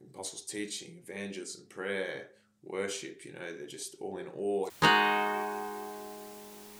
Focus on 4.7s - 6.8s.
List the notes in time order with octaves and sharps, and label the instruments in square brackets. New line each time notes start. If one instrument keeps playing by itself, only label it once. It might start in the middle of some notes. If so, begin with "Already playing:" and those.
[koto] G#3 D#4 F#4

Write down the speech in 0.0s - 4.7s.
apostles teaching, evangelism, prayer, worship. You know they're just all in awe.